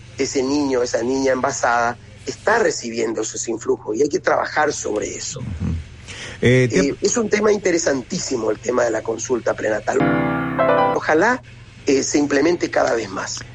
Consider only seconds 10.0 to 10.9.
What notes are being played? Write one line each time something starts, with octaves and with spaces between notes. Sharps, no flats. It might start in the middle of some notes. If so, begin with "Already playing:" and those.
Already playing: D2 C3 E3 D5 F5
C5 E5
B4 D5
G5 B5